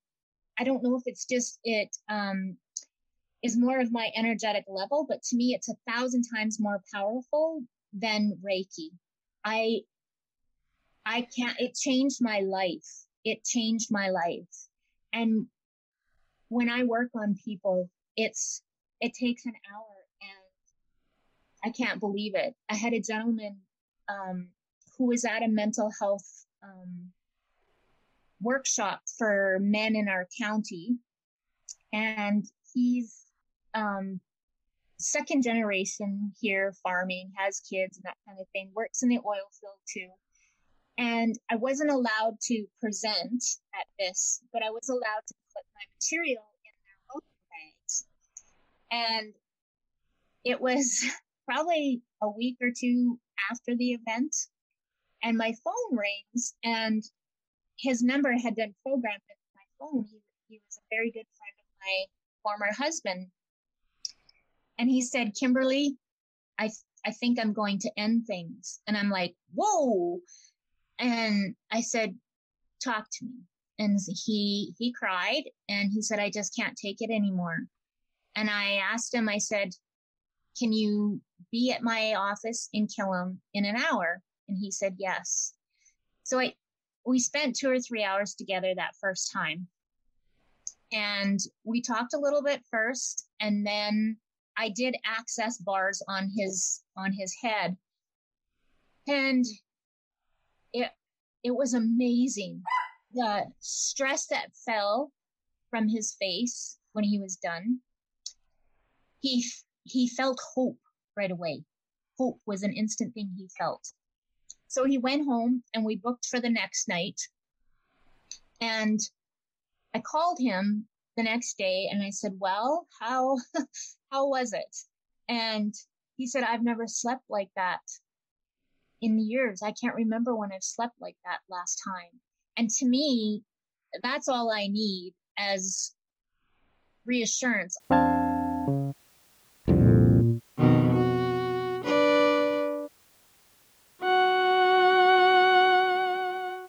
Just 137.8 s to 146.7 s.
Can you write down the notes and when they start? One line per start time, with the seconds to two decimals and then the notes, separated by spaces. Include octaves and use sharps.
137.90 E2 C4 D4 F5 A5 G#6
138.68 C#3
139.68 C2 F2 D3
139.80 A#2
140.58 F2 B2 D#3
140.93 F#4
141.83 D4 B4 D5
144.02 F#4 F#5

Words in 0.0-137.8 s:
I don't know if it's just it um, is more of my energetic level, but to me, it's a thousand times more powerful than Reiki. I I can't. It changed my life. It changed my life. And when I work on people, it's it takes an hour, and I can't believe it. I had a gentleman um, who was at a mental health um, workshop for men in our county. And he's, um, second generation here farming, has kids and that kind of thing, works in the oil field too. And I wasn't allowed to present at this, but I was allowed to put my material in their open bags. And it was probably a week or two after the event, and my phone rings, and his number had been programmed into my phone. He, he was a very good friend of my former husband. And he said, Kimberly, I, I think I'm going to end things. And I'm like, whoa. And I said, talk to me. And he, he cried and he said, I just can't take it anymore. And I asked him, I said, can you be at my office in Killam in an hour? And he said, yes. So I, we spent two or three hours together that first time. And we talked a little bit first and then I did access bars on his, on his head. And it, it was amazing. The stress that fell from his face when he was done. He, he felt hope right away. Hope was an instant thing he felt. So he went home and we booked for the next night. And I called him the next day and I said, well, how, how was it? And he said, I've never slept like that in the years. I can't remember when I've slept like that last time. And to me, that's all I need as reassurance.